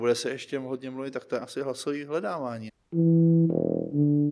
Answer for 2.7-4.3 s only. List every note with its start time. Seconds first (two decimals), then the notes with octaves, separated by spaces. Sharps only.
2.94 E3
3.49 E1
3.93 D3